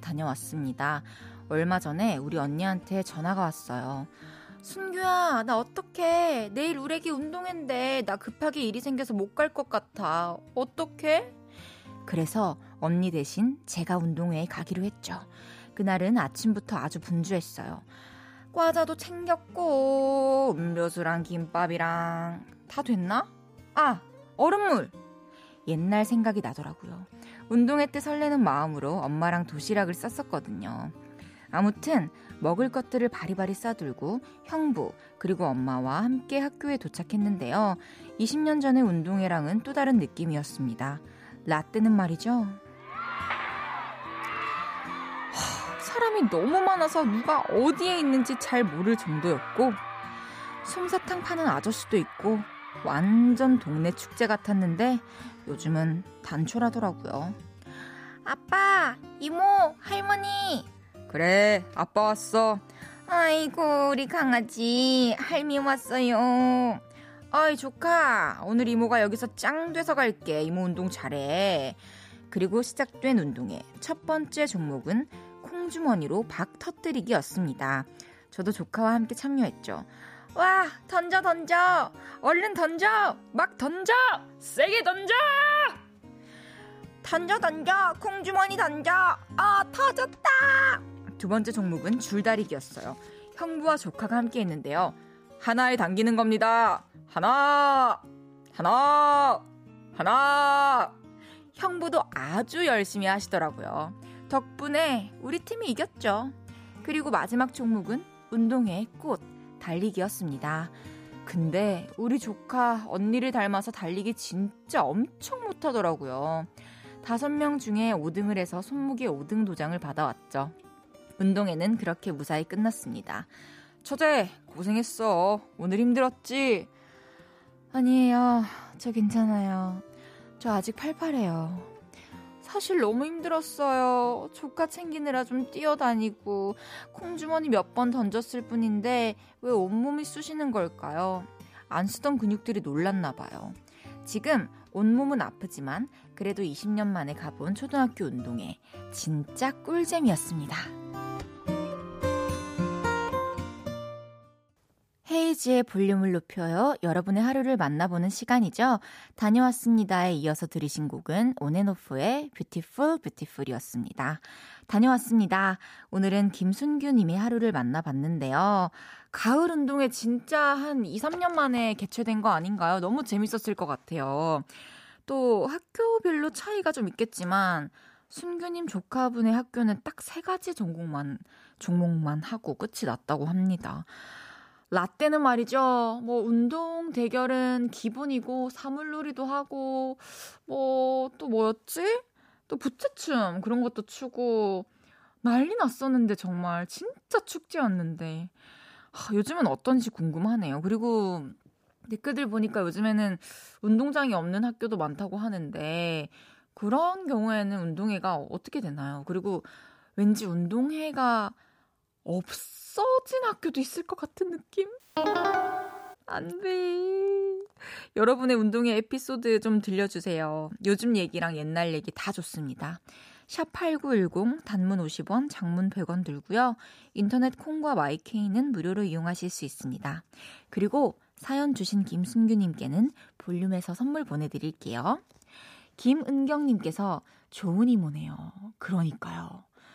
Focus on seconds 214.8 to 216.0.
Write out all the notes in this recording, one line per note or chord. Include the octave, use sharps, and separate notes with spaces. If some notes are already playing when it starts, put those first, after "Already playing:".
D#4
G#4
F4
G4
F#5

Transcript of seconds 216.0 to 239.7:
안 돼. 여러분의 운동회 에피소드 좀 들려주세요. 요즘 얘기랑 옛날 얘기 다 좋습니다. 샵8910 단문 50원, 장문 100원 들고요. 인터넷 콩과 마이케이는 무료로 이용하실 수 있습니다. 그리고 사연 주신 김순규님께는 볼륨에서 선물 보내드릴게요. 김은경님께서 좋은 이모네요. 그러니까요.